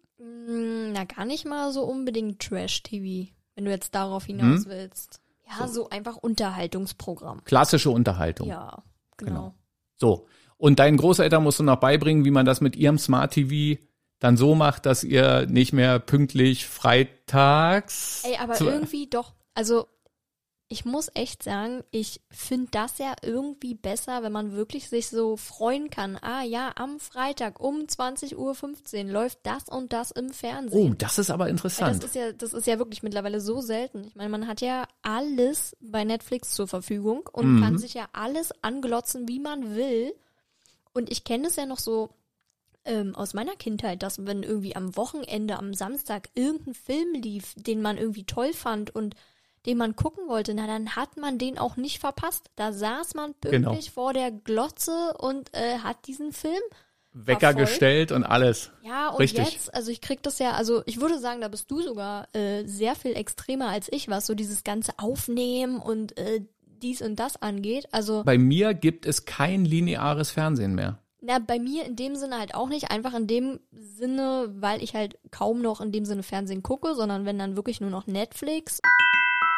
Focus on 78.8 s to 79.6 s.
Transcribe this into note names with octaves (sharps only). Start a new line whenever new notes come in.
B5 F#6 G6 B6
E7 G7
C7 E7
E6